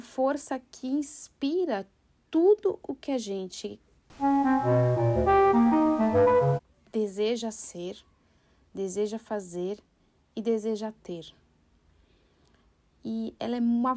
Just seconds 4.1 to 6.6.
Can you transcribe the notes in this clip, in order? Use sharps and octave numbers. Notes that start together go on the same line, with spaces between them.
C#4
C4
B2
A#2
D2
G4
A#3
D#4
A3
G2
B4
C#3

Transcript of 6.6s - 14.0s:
deseja ser, deseja fazer e deseja ter. E ela é uma